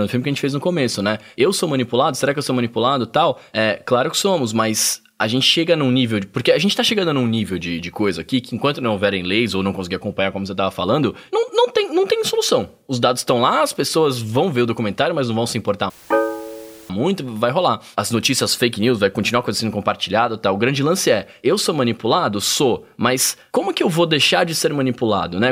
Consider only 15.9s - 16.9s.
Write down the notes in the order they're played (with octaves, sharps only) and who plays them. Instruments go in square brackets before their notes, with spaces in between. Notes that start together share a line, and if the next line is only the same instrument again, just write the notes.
[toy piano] E4 A4 C#5 G#5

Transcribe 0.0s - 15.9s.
do filme que a gente fez no começo, né? Eu sou manipulado? Será que eu sou manipulado tal? É, claro que somos, mas a gente chega num nível. De, porque a gente tá chegando num nível de, de coisa aqui que enquanto não houverem leis ou não conseguir acompanhar como você tava falando, não, não, tem, não tem solução. Os dados estão lá, as pessoas vão ver o documentário, mas não vão se importar